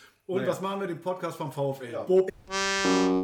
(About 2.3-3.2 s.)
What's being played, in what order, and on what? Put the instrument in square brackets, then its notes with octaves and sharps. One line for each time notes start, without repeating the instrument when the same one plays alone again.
[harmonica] G3
[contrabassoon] F#2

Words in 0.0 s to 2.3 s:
Und naja. was machen wir den Podcast vom VfL? Ja. Bob.